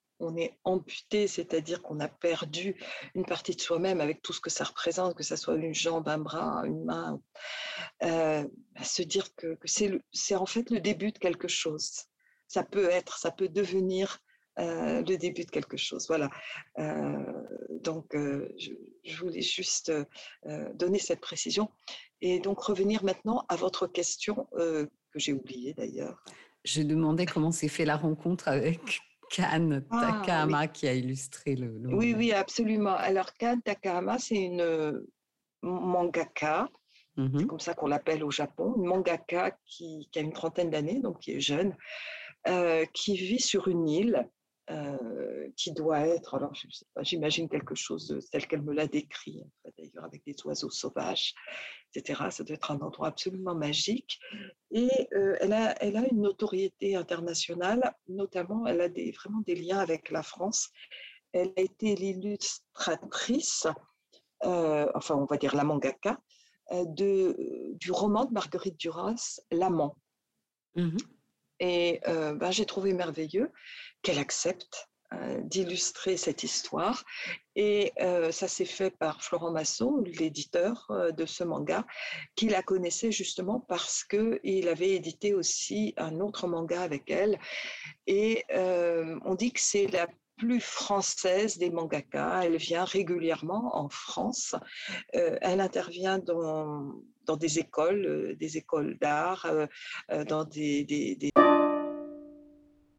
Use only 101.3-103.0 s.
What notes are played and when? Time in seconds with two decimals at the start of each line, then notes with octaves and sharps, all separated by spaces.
101.36 D4 F4 D5 D#5 D6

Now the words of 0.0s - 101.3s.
on est amputé, c'est-à-dire qu'on a perdu une partie de soi-même avec tout ce que ça représente, que ce soit une jambe, un bras, une main, euh, se dire que, c'est en fait le début de quelque chose. Ça peut être, ça peut devenir euh, le début de quelque chose. Voilà. Euh, donc, je, voulais juste donner cette précision et donc revenir maintenant à votre question que j'ai oubliée d'ailleurs. Je demandais comment s'est fait la rencontre avec Kan ah, Takahama qui a illustré le, Oui, oui, absolument. Alors, Kan Takahama, c'est une euh, mangaka, mhm. c'est comme ça qu'on l'appelle au Japon, une mangaka qui, a une trentaine d'années, donc qui est jeune, euh, qui vit sur une île euh, qui doit être, alors j'imagine quelque chose tel qu'elle me l'a décrit, d'ailleurs avec des oiseaux sauvages, etc. Ça doit être un endroit absolument magique. Et euh, elle, a, elle a une notoriété internationale, notamment elle a des, vraiment des liens avec la France. Elle a été l'illustratrice, euh, enfin on va dire la mangaka, de, du roman de Marguerite Duras, L'amant. Mm-hmm. Et euh, ben, j'ai trouvé merveilleux qu'elle accepte euh, d'illustrer cette histoire. Et euh, ça s'est fait par Florent Masson, l'éditeur euh, de ce manga, qui la connaissait justement parce que il avait édité aussi un autre manga avec elle. Et on dit que c'est la plus française des mangaka. Elle vient régulièrement en France. Euh, elle intervient dans, dans des écoles, euh, des écoles d'art, euh, dans des, des,